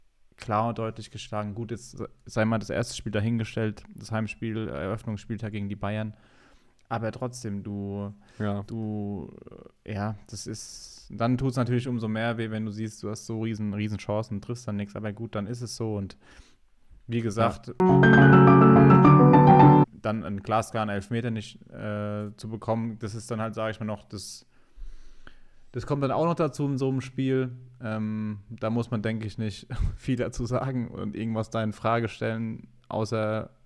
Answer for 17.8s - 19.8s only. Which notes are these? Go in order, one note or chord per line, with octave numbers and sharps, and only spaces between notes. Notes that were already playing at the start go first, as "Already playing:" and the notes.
Already playing: F#3
C#3
A3 G6
G6
C#3 F#6
F#3 E6
C#3 D6
A3 E6
C#3
F#3 E6
D3 D6
B3
D3 A5
F#3 G5
D3 A5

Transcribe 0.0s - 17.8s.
klar und deutlich geschlagen. Gut, jetzt sei mal das erste Spiel dahingestellt, das Heimspiel, Eröffnungsspieltag gegen die Bayern. Aber trotzdem, du, ja. du, äh, ja, das ist, dann tut es natürlich umso mehr weh, wenn du siehst, du hast so riesen, riesen Chancen und triffst dann nichts. Aber gut, dann ist es so und wie gesagt, ja.